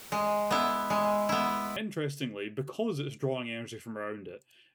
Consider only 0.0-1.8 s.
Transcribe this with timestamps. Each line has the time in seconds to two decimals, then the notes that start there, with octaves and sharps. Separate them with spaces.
0.12 G#3
0.51 B3 E4
0.90 G#3
1.29 B3 E4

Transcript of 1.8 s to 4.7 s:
interestingly, because it's drawing energy from around it,